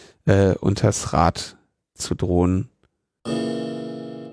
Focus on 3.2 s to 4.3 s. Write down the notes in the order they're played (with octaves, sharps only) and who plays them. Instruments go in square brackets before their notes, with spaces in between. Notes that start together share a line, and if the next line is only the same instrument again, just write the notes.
[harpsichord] A#2 C#3 E3